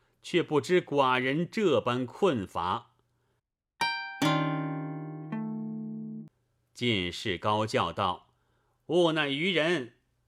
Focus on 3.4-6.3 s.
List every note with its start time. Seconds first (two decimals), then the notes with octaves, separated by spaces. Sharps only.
3.81 G5 A#5
4.22 D#3 C#4 D4 F4 G4
5.32 A3